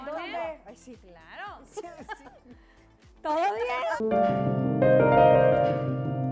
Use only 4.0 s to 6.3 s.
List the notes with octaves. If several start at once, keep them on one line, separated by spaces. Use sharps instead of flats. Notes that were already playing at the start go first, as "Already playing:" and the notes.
Already playing: A3
G3 D5 F5
C3
C3
D#3
C3 C5 D#5
C3 A#4 D5
F5
C3 C5 D#5
D5
D#3 C5 D#5
C3 D5 F5
C3
C3
C3